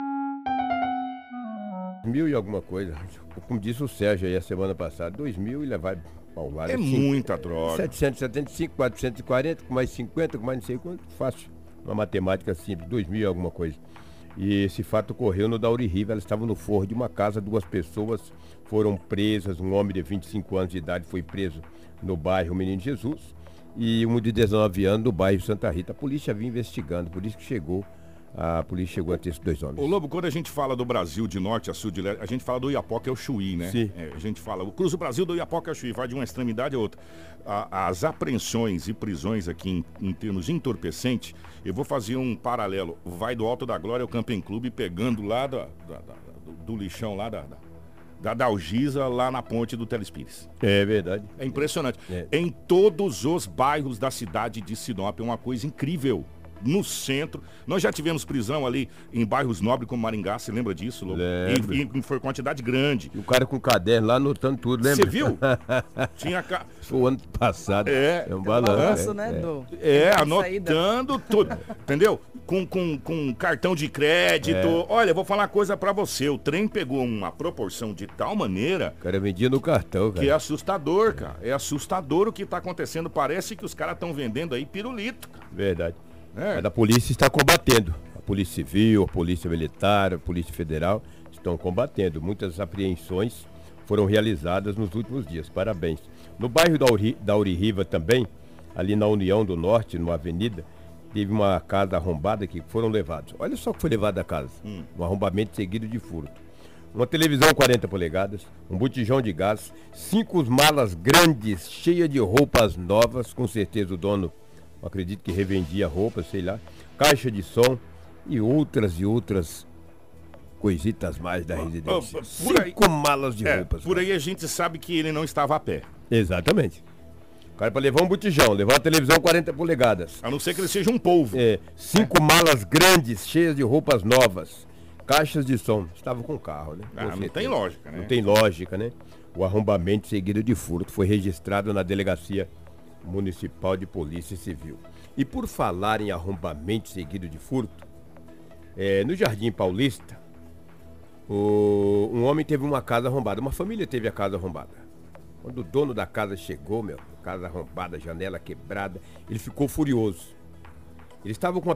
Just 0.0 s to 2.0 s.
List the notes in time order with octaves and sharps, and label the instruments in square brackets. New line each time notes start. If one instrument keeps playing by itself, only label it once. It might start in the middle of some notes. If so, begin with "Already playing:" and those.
Already playing: [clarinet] C#4
[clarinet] C4 [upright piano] G5
[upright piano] F#5
F5
F#5
[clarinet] B3
A3
G#3
F#3